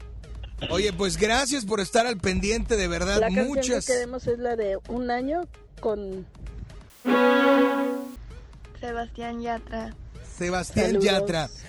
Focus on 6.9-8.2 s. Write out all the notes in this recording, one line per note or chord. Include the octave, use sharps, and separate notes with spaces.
B3 C#4